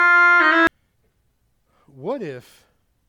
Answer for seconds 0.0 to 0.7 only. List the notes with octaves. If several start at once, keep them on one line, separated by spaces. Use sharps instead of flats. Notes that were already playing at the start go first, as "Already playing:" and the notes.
Already playing: F4
D#4
E4